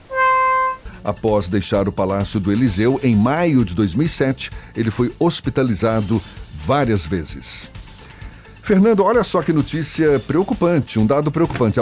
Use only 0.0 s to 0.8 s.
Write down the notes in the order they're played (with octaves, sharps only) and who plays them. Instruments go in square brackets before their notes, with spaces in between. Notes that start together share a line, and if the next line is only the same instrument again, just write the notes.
[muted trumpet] C5